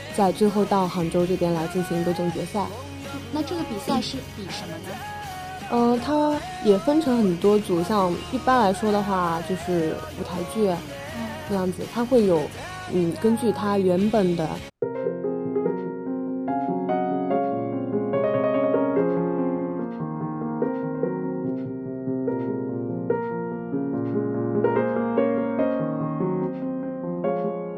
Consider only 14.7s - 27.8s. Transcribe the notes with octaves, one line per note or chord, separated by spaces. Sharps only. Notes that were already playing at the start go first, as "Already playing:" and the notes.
C3 A#4
C5
F3 A#4
C4 G#4
C3
G#4
F#3 A#4
F#3
C4
C4
C#3 F5 G#5
F#3
F#3 D#5 F#5
C#3
G#3 C#5 F5
A#2
C4
G#3
C3 C#5
D#5
C3 C#5
D#5
C#4 C#5
D#5
C#4 A#4 C#5
F3 G#4 C5
F3
C4
C4
A#3
D#3
D#3
A#3
C4 A#4
D#3
C5
F#3 A#4
C4
C3
C3
C3
C3
A#2 A#4
G#3
A#2
F3
A#3 A#4
F3
A#3
C#3
A#2
G#3
A#2
G#3
A#4
A#3 G#4 C5
A#3
C#4 A#4 C#5
A#3
C#4 C5 D#5
D#3
D#3
F#3
C4
C4
C4
F3
G#3 C#5 F5
G#3